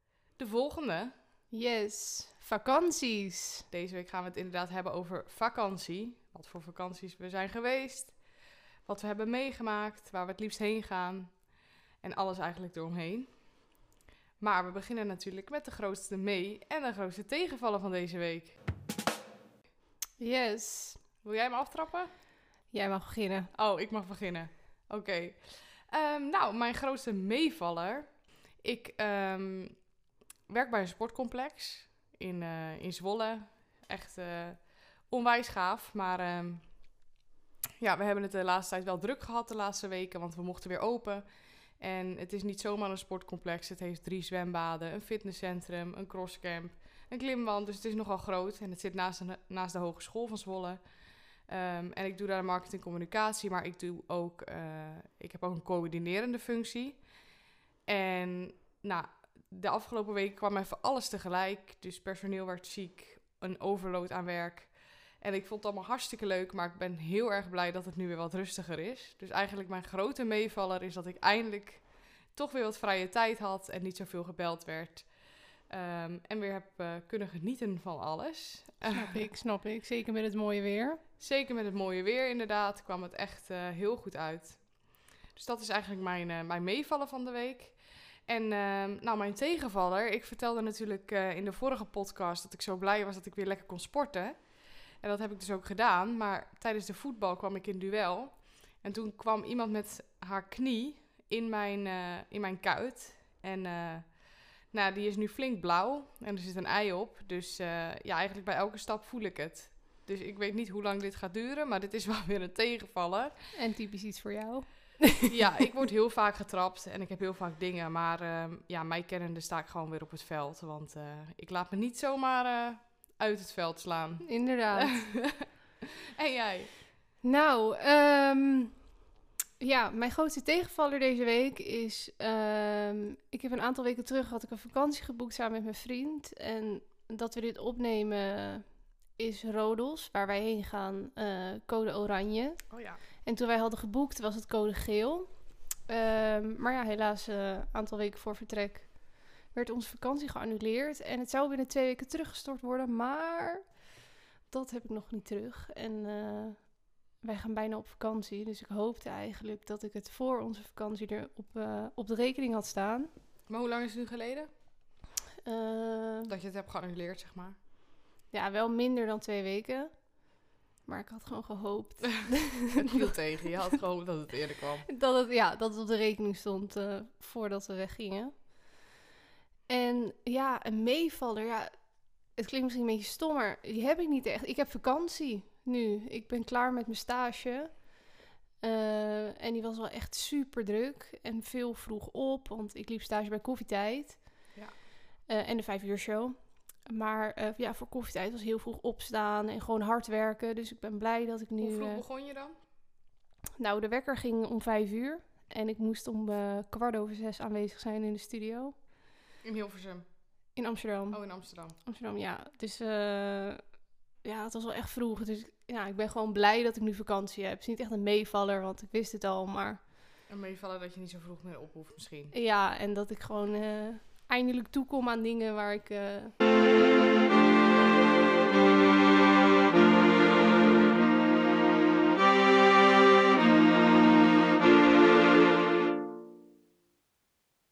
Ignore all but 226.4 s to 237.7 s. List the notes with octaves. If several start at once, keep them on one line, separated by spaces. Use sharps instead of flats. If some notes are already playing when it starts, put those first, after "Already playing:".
Already playing: A3 C4 F4 A4
F3 A3 D4 G4 C5
G3 D4 G4 C5
F3 A3 D4 F4 A#4
F3 A#3 D#4
G3 C4 G4 D5
F3 A#3 D#4
F3 A#3 D4 F4 A4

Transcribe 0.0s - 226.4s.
de volgende. Yes. Vakanties. Deze week gaan we het inderdaad hebben over vakantie. Wat voor vakanties we zijn geweest. Wat we hebben meegemaakt. Waar we het liefst heen gaan. En alles eigenlijk eromheen. Maar we beginnen natuurlijk met de grootste mee en de grootste tegenvallen van deze week. Yes. Wil jij me aftrappen? Jij mag beginnen. Oh, ik mag beginnen. Oké. Ehm, nou, mijn grootste meevaller. Ik ehm, werk bij een sportcomplex in, eh, in Zwolle. Echt eh, onwijs gaaf. Maar ehm, ja, we hebben het de laatste tijd wel druk gehad de laatste weken, want we mochten weer open. En het is niet zomaar een sportcomplex. Het heeft drie zwembaden, een fitnesscentrum, een crosscamp, een klimwand. Dus het is nogal groot. En het zit naast de, naast de Hogeschool van Zwolle. Ehm, en ik doe daar marketing communicatie, maar ik, doe ook, eh, ik heb ook een coördinerende functie. En nou, de afgelopen weken kwam even alles tegelijk. Dus personeel werd ziek, een overload aan werk. En ik vond het allemaal hartstikke leuk, maar ik ben heel erg blij dat het nu weer wat rustiger is. Dus eigenlijk mijn grote meevaller is dat ik eindelijk toch weer wat vrije tijd had en niet zoveel gebeld werd. Ehm, en weer heb eh, kunnen genieten van alles. Snap ik, snap ik. Zeker met het mooie weer. Zeker met het mooie weer, inderdaad, kwam het echt eh, heel goed uit. Dus dat is eigenlijk mijn, eh, mijn meevallen van de week. En ehm, nou, mijn tegenvaller. Ik vertelde natuurlijk in de vorige podcast dat ik zo blij was dat ik weer lekker kon sporten. En dat heb ik dus ook gedaan. Maar tijdens de voetbal kwam ik in duel. En toen kwam iemand met haar knie in mijn, in mijn kuit. En nou, die is nu flink blauw en er zit een ei op. Dus uh, ja, eigenlijk bij elke stap voel ik het. Dus ik weet niet hoe lang dit gaat duren, maar dit is wel weer een tegenvaller. En typisch iets voor jou. ja, ik word heel vaak getrapt en ik heb heel vaak dingen. Maar uh, ja, mij kennende sta ik gewoon weer op het veld. Want uh, ik laat me niet zomaar uit het veld slaan. Inderdaad. en jij? Nou, um, ja, mijn grootste tegenvaller deze week is... Uh, ik heb een aantal weken terug had ik een vakantie geboekt samen met mijn vriend. En dat we dit opnemen is Rodos, waar wij heen gaan, uh, code oranje. Oh ja. En toen wij hadden geboekt was het code geel. Uh, maar ja, helaas een uh, aantal weken voor vertrek werd onze vakantie geannuleerd. En het zou binnen twee weken teruggestort worden, maar dat heb ik nog niet terug. En eh, wij gaan bijna op vakantie. Dus ik hoopte eigenlijk dat ik het voor onze vakantie er op, uh, op de rekening had staan. Maar hoe lang is het nu geleden? Uh, dat je het hebt geannuleerd, zeg maar. Ja, wel minder dan twee weken. Maar ik had gewoon gehoopt. het viel tegen. Je had gehoopt dat het eerder kwam. Dat het, ja, dat het op de rekening stond uh, voordat we weggingen. En ja, een meevaller. Ja, het klinkt misschien een beetje stom, maar die heb ik niet echt. Ik heb vakantie nu. Ik ben klaar met mijn stage. Uh, en die was wel echt super druk. En veel vroeg op, want ik liep stage bij koffietijd. Ja. Uh, en de vijf uur show. Maar uh, ja, voor koffietijd was heel vroeg opstaan en gewoon hard werken. Dus ik ben blij dat ik nu... Hoe vroeg begon je dan? Nou, de wekker ging om vijf uur. En ik moest om kwart over zes aanwezig zijn in de studio. In Hilversum? In Amsterdam. Oh, in Amsterdam. Amsterdam, ja. Dus ja, het was wel echt vroeg. Dus ja, ik ben gewoon blij dat ik nu vakantie heb. Het is niet echt een meevaller, want ik wist het al, maar... Een meevaller dat je niet zo vroeg meer op hoeft misschien. Ja, en dat ik gewoon uh, eindelijk toekom aan dingen waar ik uh,